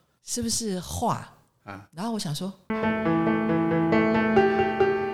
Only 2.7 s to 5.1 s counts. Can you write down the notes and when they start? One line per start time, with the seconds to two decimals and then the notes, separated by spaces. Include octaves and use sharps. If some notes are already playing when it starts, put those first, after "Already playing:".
Already playing: A3
2.83 A3
3.05 E3
3.27 A3
3.49 E3
3.71 E3
3.92 A3
4.14 A3
4.36 G4
4.59 G4
4.80 G4